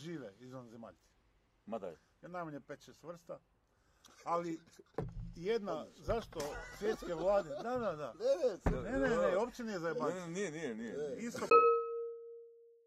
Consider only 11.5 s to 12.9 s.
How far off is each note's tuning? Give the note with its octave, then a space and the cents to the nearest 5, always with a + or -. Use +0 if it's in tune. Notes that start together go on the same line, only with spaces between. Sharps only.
A#4 -5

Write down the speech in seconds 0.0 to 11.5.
žive izvanzemaljci. Ma daj. Je najmanje 5-6 vrsta. Ali jedna, zašto svjetske vlade, da, da, da. Ne, ne, Ne, ne, ne, uopće nije Ne, zajebati. ne, Nije, nije, nije. Isto